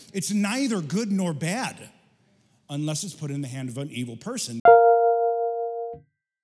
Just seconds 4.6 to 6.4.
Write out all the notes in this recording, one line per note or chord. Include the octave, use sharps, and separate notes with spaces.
A#4 F5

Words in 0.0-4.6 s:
It's neither good nor bad, unless it's put in the hand of an evil person.